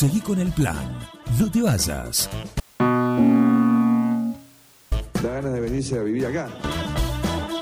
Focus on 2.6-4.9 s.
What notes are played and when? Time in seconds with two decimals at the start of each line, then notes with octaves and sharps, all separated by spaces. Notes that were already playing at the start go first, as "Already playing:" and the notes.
2.80 B2
3.17 A#3 C#4